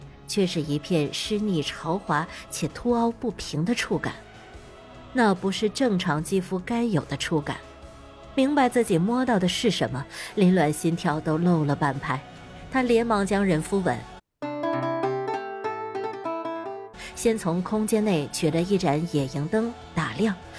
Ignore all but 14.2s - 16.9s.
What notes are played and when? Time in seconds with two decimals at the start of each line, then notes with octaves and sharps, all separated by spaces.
14.42 C3 D4
14.63 E4
14.73 C3
14.82 E4
15.03 C3 G4
15.28 A4
15.33 A3 G4
15.64 A2 A4
15.94 A3 G4
16.04 A4
16.13 G4
16.24 A3 E4
16.45 E4
16.55 A2
16.66 G4